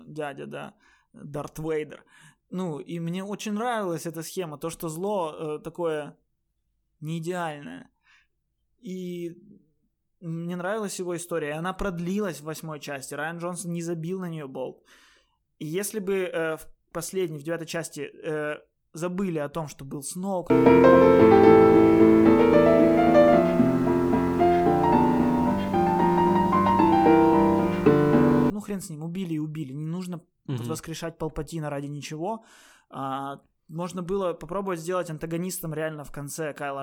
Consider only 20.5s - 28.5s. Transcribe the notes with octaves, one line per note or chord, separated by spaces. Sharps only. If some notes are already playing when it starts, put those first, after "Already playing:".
Already playing: C3 E3 A4 A#4
F2 A#4
C5
F2
A4
A2 A4
G4
E3 A4
E3
A2
E2 A4
A#4
E3 D5
E5
E3
F5
E2
D5
F5
F3 E5
C3
F2
F2
F3 F5
D3 G5
A#5
E2 A5
E2
G2
F3 G5
A5
F3 A#5
A#5
G2
A#5
G2 C6
A#5
E3 A5
G5
E3 A#4
G2
F3
D3
E2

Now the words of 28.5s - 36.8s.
ну хрен с ним, убили и убили, не нужно Мгм. воскрешать Палпатина ради ничего. А, можно было попробовать сделать антагонистом реально в конце Кайла